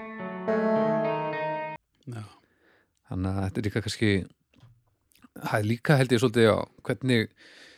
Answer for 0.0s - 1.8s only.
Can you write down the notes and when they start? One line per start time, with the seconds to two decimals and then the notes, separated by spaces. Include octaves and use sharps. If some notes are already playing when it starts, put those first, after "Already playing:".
Already playing: A3
0.20 F#3
0.48 G#3 A3
0.76 D#3
1.05 D#4
1.33 D#4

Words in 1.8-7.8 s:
Já. þannig að þetta er líka kannski það er líka held ég svolítið á hvernig